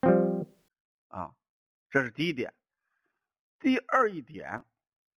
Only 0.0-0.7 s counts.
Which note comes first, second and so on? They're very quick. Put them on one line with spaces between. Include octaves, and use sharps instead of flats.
C4 F3 G3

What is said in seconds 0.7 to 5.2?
啊，这是第一点。第二一点，